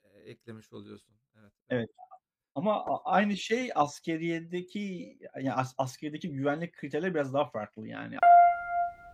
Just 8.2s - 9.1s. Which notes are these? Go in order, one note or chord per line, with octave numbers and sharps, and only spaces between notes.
F5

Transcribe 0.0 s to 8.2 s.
e, eklemiş oluyorsun. Evet. Evet. Ama aynı şey askeriyedeki yani as, askeriyedeki güvenlik kriterleri biraz daha farklı yani.